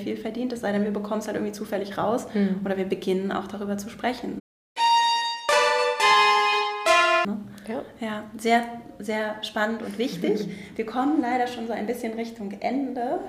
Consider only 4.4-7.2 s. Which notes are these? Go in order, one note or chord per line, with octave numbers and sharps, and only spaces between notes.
A#5
B4 D5 A5
G#4 A5 C6
F4 E5 F5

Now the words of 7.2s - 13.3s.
Ne? Ja. ja, sehr, sehr spannend und wichtig. Mhm. Wir kommen leider schon so ein bisschen Richtung Ende.